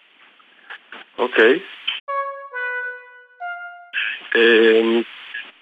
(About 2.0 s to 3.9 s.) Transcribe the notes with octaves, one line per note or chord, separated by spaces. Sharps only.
C#5
B4
F5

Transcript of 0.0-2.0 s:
אוקיי.